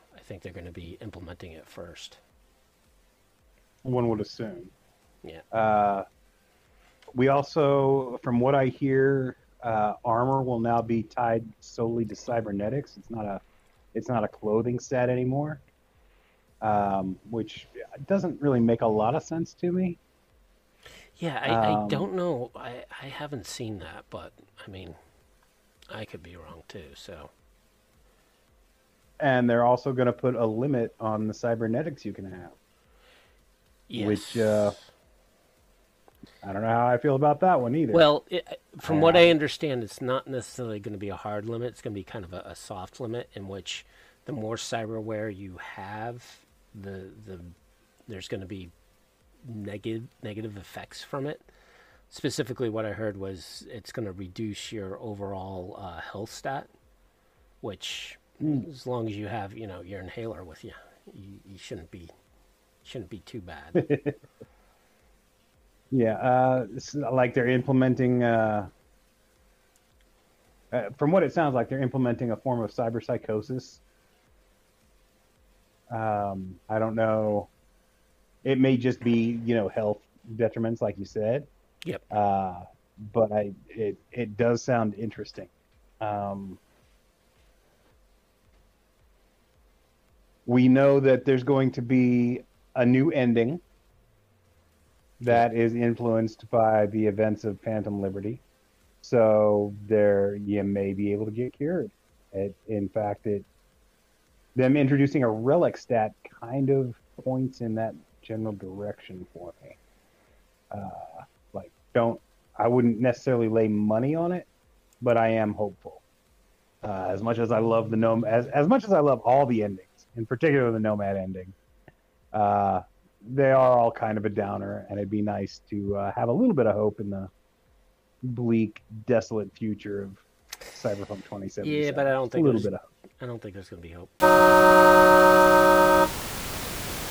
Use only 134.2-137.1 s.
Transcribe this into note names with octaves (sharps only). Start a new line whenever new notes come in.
F#3 D#4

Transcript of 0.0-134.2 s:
I think they're going to be implementing it first. One would assume. Yeah. Uh, we also, from what I hear, uh, armor will now be tied solely to cybernetics. It's not a, it's not a clothing set anymore, um, which doesn't really make a lot of sense to me. Yeah, I, I Um, don't know. I, I haven't seen that, but I mean, I could be wrong too. So And they're also going to put a limit on the cybernetics you can have. yes. Which, uh, I don't know how I feel about that one either. well, it, from what I Um, understand, it's not necessarily going to be a hard limit. It's going to be kind of a, a soft limit in which the more cyberware you have, the the there's going to be negative negative effects from it. Specifically, what I heard was it's going to reduce your overall uh, health stat, which Hmm. as long as you have you know your inhaler with you, you, you shouldn't be shouldn't be too bad. Yeah, uh, like they're implementing. Uh, uh, from what it sounds like, they're implementing a form of cyber psychosis. Um, I don't know. It may just be, you know, health detriments, like you said. yep. Uh, but I, it, it does sound interesting. Um, we know that there's going to be a new ending that is influenced by the events of Phantom Liberty. So there, you may be able to get cured. It, in fact, it them introducing a relic stat kind of points in that general direction for me. Uh, like, don't I wouldn't necessarily lay money on it, but I am hopeful. Uh, as much as I love the gnome, as as much as I love all the endings, in particular the nomad ending, uh, they are all kind of a downer, and it'd be nice to uh, have a little bit of hope in the bleak, desolate future of Cyberpunk 2077. Yeah, but I don't think a little there's- bit of hope. I don't think there's going to be hope.